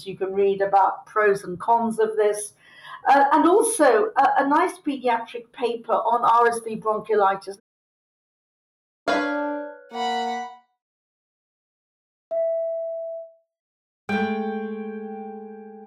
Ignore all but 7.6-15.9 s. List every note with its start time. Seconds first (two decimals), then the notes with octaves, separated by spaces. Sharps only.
9.08 D4 B4 C#5 F5
9.92 A#3 F#5 B5
12.31 E5
14.09 G#3 A3 G5